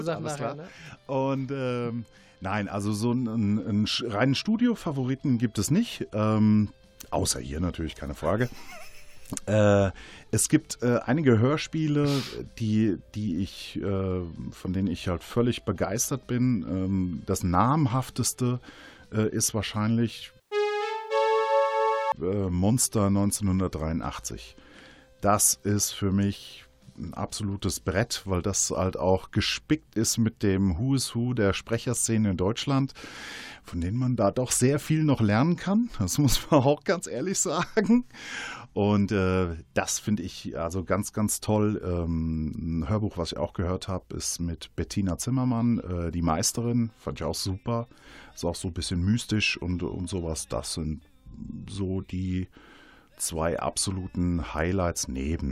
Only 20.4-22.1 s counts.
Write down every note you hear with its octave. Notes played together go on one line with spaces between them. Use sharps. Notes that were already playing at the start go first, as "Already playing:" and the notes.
G#4
A4
A4 C#5